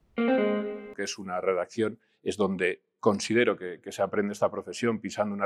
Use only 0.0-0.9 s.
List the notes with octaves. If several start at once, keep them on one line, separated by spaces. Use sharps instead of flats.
A#3
C4
G#3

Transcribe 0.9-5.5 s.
que es una redacción, es donde considero que, que se aprende esta profesión, pisando una